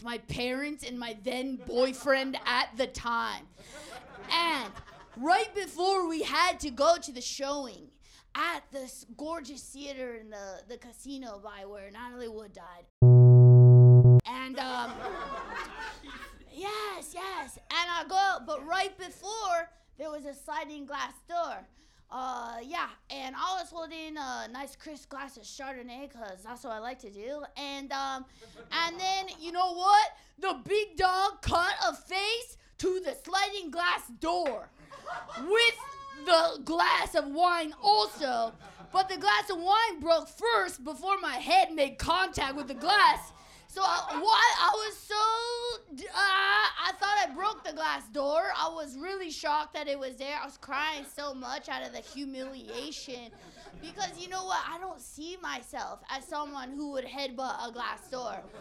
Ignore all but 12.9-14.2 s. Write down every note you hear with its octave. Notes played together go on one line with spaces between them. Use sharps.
B2
B2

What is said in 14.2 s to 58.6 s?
And um, Yes, yes. And I go, out, but right before there was a sliding glass door. Uh, yeah, and I was holding a nice crisp glass of Chardonnay because that's what I like to do. And um, and then you know what? The big dog cut a face to the sliding glass door with the glass of wine also. But the glass of wine broke first before my head made contact with the glass. So I, what? I was so uh, I thought I broke the glass door. I was really shocked that it was there. I was crying so much out of the humiliation because you know what? I don't see myself as someone who would headbutt a glass door.